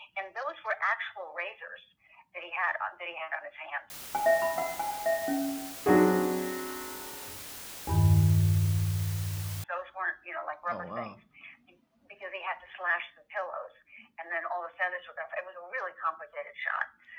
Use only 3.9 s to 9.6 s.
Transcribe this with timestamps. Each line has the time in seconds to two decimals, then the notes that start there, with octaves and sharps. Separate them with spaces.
4.15 G#5
4.26 E5
4.42 B5
4.58 F#5
4.79 G#5
5.06 E5
5.28 C#4
5.86 F#3 C4 D4 F#4 G#4
7.87 E2 G2 D#3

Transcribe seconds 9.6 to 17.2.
Those weren't, you know, like rubber oh, wow. things, because he had to slash the pillows, and then all the feathers were gonna. It was a really complicated shot.